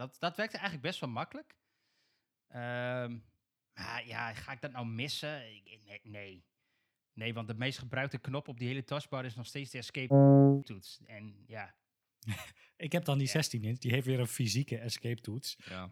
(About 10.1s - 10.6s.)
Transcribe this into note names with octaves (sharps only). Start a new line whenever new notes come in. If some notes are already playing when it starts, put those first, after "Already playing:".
Already playing: C#3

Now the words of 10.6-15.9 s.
toets. En ja, Ik heb dan die Ja. 16 inch, die heeft weer een fysieke escape toets. Ja.